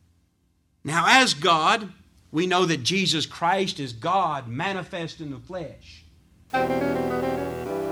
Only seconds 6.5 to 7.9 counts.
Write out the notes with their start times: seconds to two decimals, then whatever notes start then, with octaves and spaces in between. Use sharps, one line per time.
6.54 E2 B2 G3 C4
6.68 C4
6.81 C#4
6.95 C4
7.09 B3
7.23 C4
7.36 C#4
7.64 G2 E3 G3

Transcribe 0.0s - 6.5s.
Now, as God, we know that Jesus Christ is God manifest in the flesh.